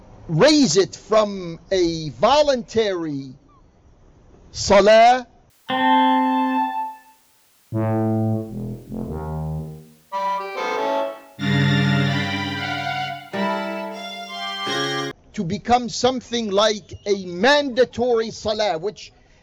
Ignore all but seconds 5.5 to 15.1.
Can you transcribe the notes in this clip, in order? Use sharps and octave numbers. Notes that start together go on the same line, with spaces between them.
C4 A5
A2
E1
F1
D#2
D5 B5
G4
B3 A4 C5
C#4 E5 A5
G2 C#3 D4 F5 A6 A#6
G5 B5
F5 F#5
G3 E4 A4 A#4
F5
G4 C6
C#3 F4 C5 F#6 G#6 A#6